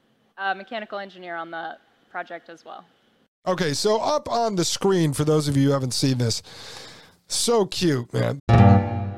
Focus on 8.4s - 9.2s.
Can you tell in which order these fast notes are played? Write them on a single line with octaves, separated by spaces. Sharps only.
A#2 E2 G2